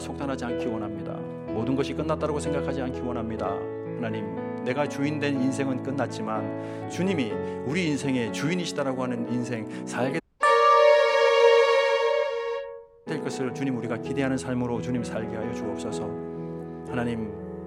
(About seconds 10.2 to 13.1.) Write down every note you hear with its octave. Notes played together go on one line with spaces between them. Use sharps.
A#4 C#5 D5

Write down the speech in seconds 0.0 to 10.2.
속단하지 않기 원합니다. 모든 것이 끝났다고 생각하지 않기 원합니다. 하나님 내가 주인된 인생은 끝났지만 주님이 우리 인생의 주인이시다라고 하는 인생 살게